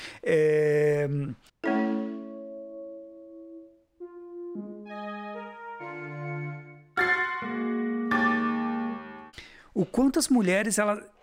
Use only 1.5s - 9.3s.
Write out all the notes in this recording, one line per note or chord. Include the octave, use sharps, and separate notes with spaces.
A3 C#4 E4 A4 C#5
F4
G#3
D#5 G#5
A#4
D3 F4 C#7
F#4 C6 F6 A6 C7
G#3 A#3
D#2 D6 A6